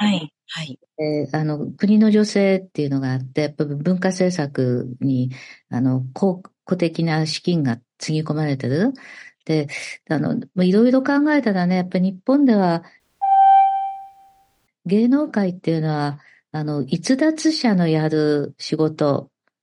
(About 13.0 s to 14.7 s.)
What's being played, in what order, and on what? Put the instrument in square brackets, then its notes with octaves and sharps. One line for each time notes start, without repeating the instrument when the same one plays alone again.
[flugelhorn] G5